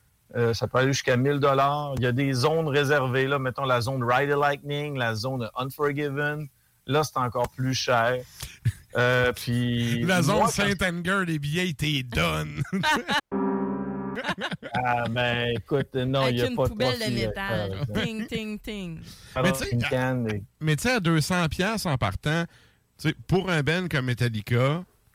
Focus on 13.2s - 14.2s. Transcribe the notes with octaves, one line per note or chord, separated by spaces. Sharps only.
C#2 C#3 G3 C4 G4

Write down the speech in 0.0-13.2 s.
euh, ça peut aller jusqu'à 1000 Il y a des zones réservées, là, mettons la zone Ride the Lightning, la zone Unforgiven. Là, c'est encore plus cher. Euh, puis La zone moi, quand- Saint-Anger, les billets, t'es donnent.